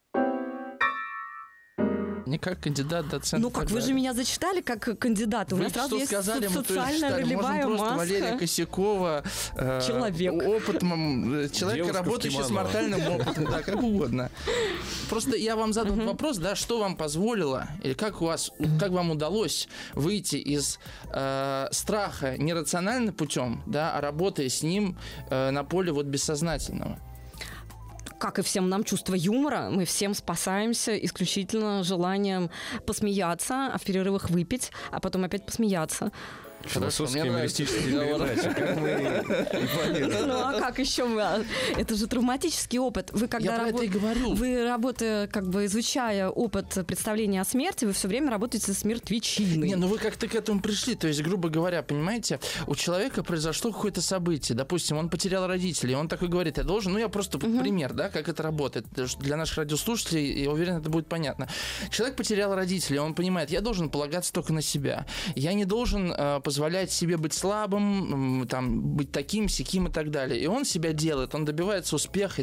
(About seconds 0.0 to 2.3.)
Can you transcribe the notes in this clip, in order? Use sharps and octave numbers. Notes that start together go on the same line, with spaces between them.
B3 C4 E4 G4 C#5
C#6 D6 E6 A6 A#6 D7
F2 G3 G#3 A#3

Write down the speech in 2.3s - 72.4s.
не как кандидат, доцент. Ну как, вы же меня зачитали как кандидат. У вы нас сразу есть сказали, социальная ролевая маска. Валерия Косякова. Э, человек. Опытом, э, человек, работающий с мортальным опытом, да, как угодно. Просто я вам задал вопрос, да, что вам позволило, или как у вас, как вам удалось выйти из э, страха нерациональным путем, да, а работая с ним э, на поле вот бессознательного? как и всем нам, чувство юмора. Мы всем спасаемся исключительно желанием посмеяться, а в перерывах выпить, а потом опять посмеяться. Философские юмористические передачи, Ну, а как еще? Это же травматический опыт. Вы когда Я это и говорю. Вы работая, как бы изучая опыт представления о смерти, вы все время работаете с мертвечиной. Не, ну вы как-то к этому пришли. То есть, грубо говоря, понимаете, у человека произошло какое-то событие. Допустим, он потерял родителей. Он такой говорит, я должен... Ну, я просто угу. пример, да, как это работает. Для наших радиослушателей, я уверен, это будет понятно. Человек потерял родителей, он понимает, я должен полагаться только на себя. Я не должен э, позволять себе быть слабым, там, быть таким, сяким и так далее. И он себя делает, он добивается успеха